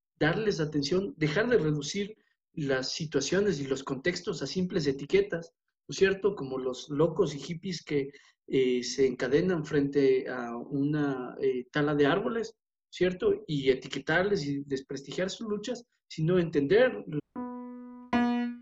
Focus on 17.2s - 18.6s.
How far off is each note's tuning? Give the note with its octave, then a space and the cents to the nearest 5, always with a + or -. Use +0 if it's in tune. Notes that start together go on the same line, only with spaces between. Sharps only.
B3 -5
B3 -45